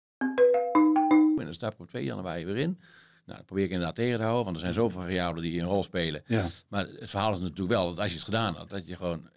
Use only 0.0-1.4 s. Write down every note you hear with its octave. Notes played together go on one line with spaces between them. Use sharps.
C4
B4
F5
D#4
G5
D#4